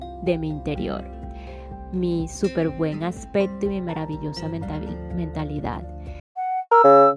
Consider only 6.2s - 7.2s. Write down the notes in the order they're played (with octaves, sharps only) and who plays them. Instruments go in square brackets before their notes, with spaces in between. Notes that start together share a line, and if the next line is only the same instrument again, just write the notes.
[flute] F#5
[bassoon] A#4 [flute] E6
[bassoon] C#3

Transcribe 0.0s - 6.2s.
de mi interior, mi súper buen aspecto y mi maravillosa mentalidad